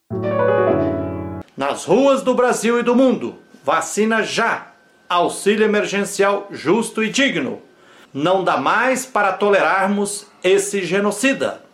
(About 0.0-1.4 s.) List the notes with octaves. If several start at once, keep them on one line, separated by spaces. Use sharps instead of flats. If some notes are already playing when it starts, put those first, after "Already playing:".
A2 F#3
D5
C#5
B4
G#4
F#4
F#2 D3 F#3 E4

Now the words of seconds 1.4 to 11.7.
Nas ruas do Brasil e do mundo. Vacina já! Auxílio emergencial justo e digno. Não dá mais para tolerarmos esse genocida.